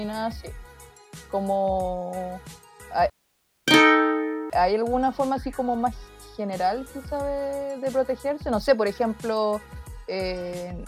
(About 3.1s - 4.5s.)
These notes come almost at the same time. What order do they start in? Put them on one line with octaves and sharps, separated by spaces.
G5 D#4 A4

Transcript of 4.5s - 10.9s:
hay alguna forma así como más general quizá de, de protegerse? No sé, por ejemplo, eh,